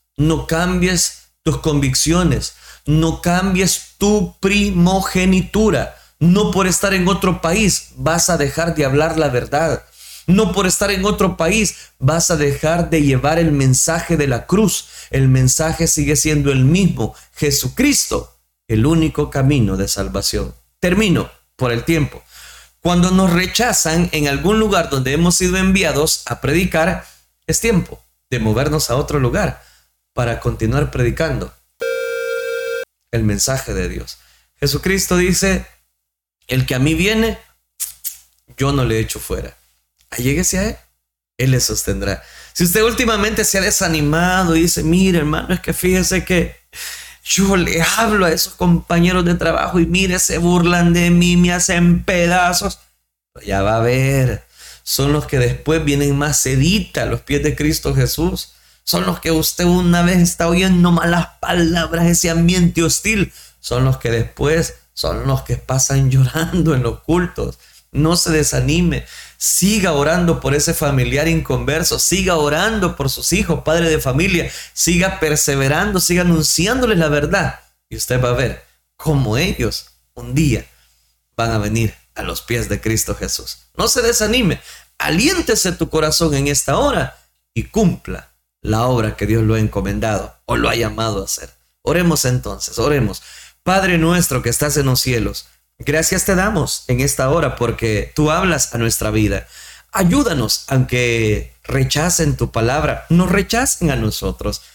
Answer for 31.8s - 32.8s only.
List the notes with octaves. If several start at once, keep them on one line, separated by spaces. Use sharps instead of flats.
A#4 C5